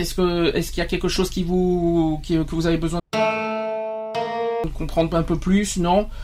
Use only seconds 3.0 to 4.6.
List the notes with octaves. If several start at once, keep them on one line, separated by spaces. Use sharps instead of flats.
A3
A#3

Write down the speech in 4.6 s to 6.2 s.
de comprendre un peu plus? Non?